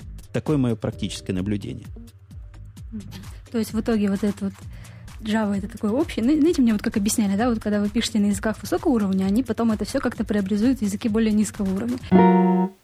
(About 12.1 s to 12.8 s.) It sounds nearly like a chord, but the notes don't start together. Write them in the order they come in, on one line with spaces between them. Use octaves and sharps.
F#3 F4 A#4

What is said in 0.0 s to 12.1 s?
Такое мое практическое наблюдение. То есть в итоге вот это вот Java это такое общее. Ну, знаете, мне вот как объясняли, да, вот когда вы пишете на языках высокого уровня, они потом это все как-то преобразуют в языки более низкого уровня.